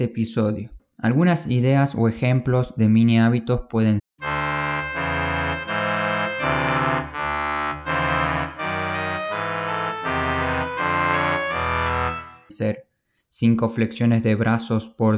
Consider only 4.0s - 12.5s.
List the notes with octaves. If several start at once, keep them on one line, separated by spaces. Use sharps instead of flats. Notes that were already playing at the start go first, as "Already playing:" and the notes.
D2 D3 C5
E2 C#3 E3
G#2 E3 C5
D2 C3 E3 D5
D2 D3
D#2 C#3 E3 C5
F#2 D#3 D5
D#5
G#2 E3 B4
A4
E2 C3 D#3 G4
B4
F2 D3 C5
C#5
E2 B2 D5
E5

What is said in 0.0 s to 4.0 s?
episodio. Algunas ideas o ejemplos de mini hábitos pueden